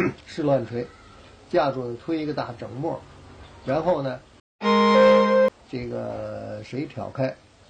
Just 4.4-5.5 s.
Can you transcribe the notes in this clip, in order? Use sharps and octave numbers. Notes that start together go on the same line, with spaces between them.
G#3 A#4 C6
C5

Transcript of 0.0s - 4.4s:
是乱锤，架住推一个大整末，然后呢，